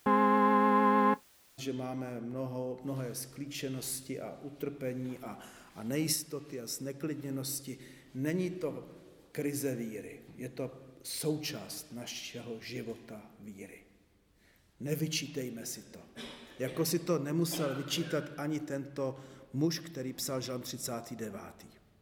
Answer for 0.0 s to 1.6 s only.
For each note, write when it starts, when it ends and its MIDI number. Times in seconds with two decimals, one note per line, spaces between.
0.06 1.13 56
0.06 1.13 60